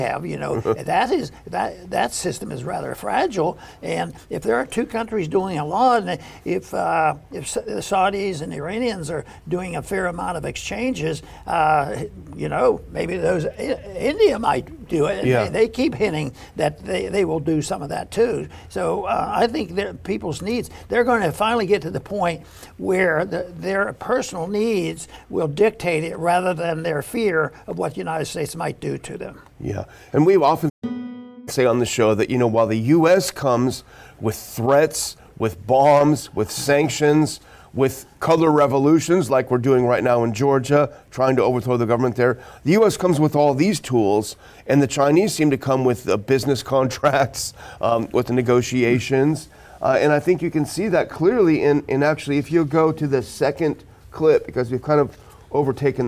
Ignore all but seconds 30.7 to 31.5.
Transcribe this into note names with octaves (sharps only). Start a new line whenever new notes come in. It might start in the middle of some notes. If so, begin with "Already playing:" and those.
B3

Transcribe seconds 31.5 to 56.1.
say on the show that, you know, while the U.S. comes with threats, with bombs, with sanctions, with color revolutions like we're doing right now in Georgia, trying to overthrow the government there. The U.S. comes with all these tools, and the Chinese seem to come with the business contracts, um, with the negotiations. Uh, and I think you can see that clearly in, in actually, if you go to the second clip, because we've kind of overtaken